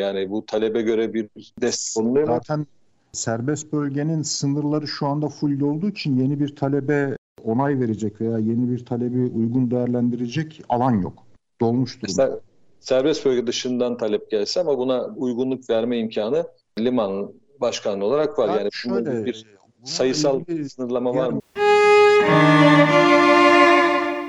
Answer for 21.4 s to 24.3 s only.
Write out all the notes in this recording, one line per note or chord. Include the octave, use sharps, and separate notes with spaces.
G#4
D#3 D4
D4 F4